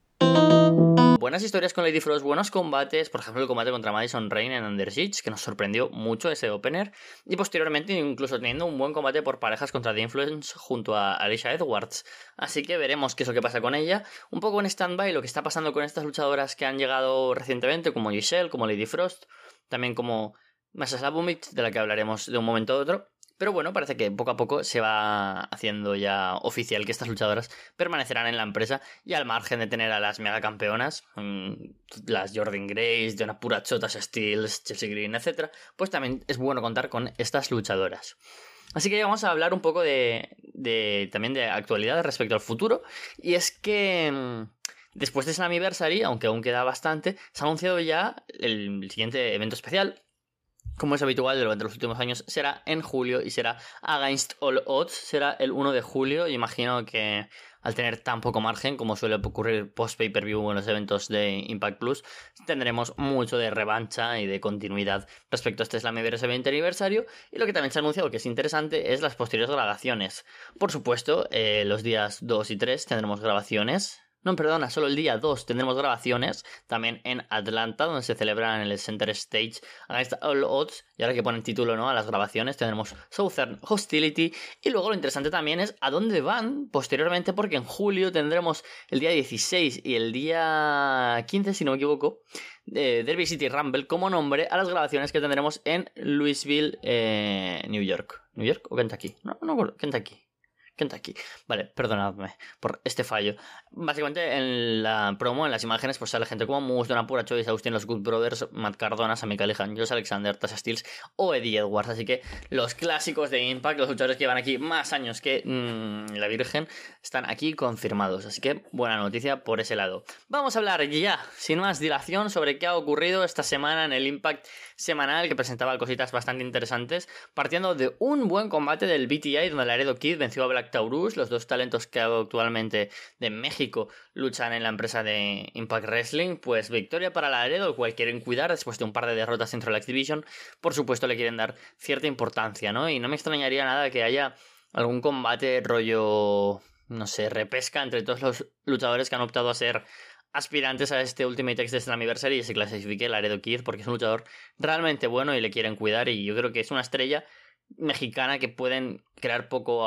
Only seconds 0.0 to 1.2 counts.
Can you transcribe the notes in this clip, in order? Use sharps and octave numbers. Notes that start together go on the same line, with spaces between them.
E3 C4
D#4
E3 D#4
E3
B3